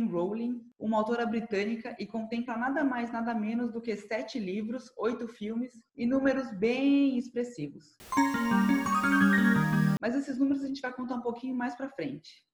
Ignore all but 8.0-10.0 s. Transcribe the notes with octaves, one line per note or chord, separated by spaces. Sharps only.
C6
C#4 A#5
A#3
G3
C#4
G3 C#6
D#6
C#4 F6
G6
G3 G#6
A#3 A#6
G#6
D#3
G3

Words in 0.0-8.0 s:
Rowling, uma autora britânica, e contempla nada mais, nada menos do que sete livros, oito filmes e números bem expressivos.